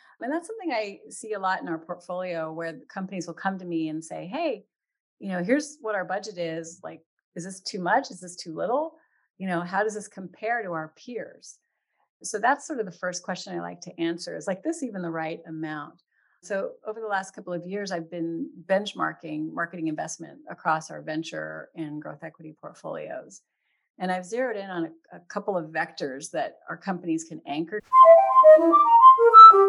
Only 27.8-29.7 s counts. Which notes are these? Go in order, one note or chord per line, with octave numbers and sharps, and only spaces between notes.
C6
E5
G5
C6
D#5
E4
D6
A#5
C6
A#4
E6
G4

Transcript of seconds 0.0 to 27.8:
And that's something I see a lot in our portfolio where companies will come to me and say, hey, you know, here's what our budget is. Like, is this too much? Is this too little? You know, how does this compare to our peers? So that's sort of the first question I like to answer is like this even the right amount? So over the last couple of years, I've been benchmarking marketing investment across our venture and growth equity portfolios. And I've zeroed in on a, a couple of vectors that our companies can anchor